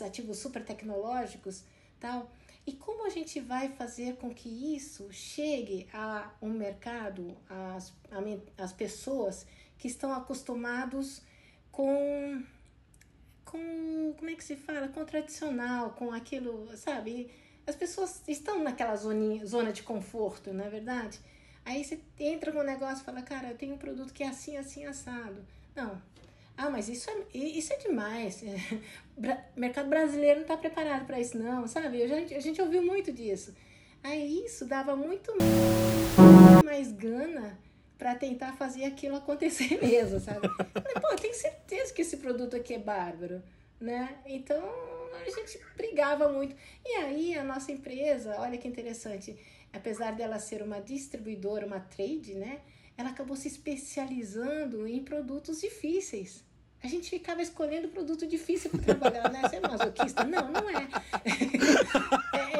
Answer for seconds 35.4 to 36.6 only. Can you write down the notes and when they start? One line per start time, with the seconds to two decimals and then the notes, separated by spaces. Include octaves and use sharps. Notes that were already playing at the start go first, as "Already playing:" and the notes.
Already playing: A2 F#3
36.18 F2 C#3 E3 F#3 G#3